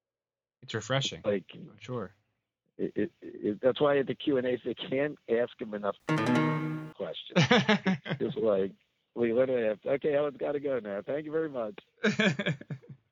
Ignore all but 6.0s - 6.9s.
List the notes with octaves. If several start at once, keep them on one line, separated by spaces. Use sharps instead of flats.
D#3
A2
B2
D#3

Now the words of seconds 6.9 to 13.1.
questions. It's like we literally have. Okay, Owen's got to go now. Thank you very much.